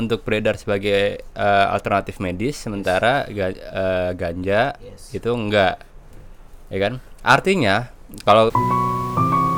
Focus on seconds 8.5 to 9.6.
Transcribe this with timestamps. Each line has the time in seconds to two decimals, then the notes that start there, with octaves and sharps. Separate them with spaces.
8.55 B2 F#3 B5
8.71 C#6
9.17 C3 E3 D6
9.32 C#6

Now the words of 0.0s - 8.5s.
untuk beredar sebagai eh, alternatif medis sementara ga- eh, ganja itu enggak ya kan artinya kalau